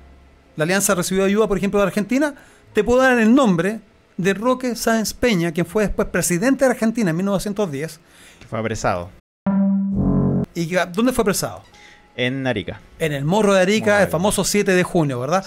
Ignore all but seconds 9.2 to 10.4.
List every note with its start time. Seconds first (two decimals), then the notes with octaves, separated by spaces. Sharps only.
9.46 G3
9.94 F#1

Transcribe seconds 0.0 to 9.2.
la Alianza recibió ayuda, por ejemplo, de Argentina, te puedo dar el nombre de Roque Sáenz Peña, quien fue después presidente de Argentina en 1910. que Fue apresado.